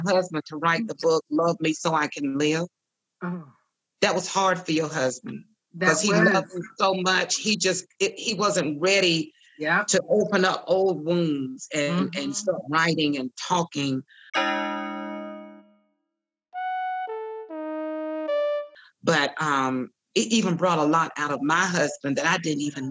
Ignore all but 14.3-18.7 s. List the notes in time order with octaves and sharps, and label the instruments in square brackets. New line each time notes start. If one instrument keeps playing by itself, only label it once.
[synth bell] G#3 D4 E4 D#5 D#6 C#7
[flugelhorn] F#5
A4
D#4
D5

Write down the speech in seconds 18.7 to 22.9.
But um, it even brought a lot out of my husband that I didn't even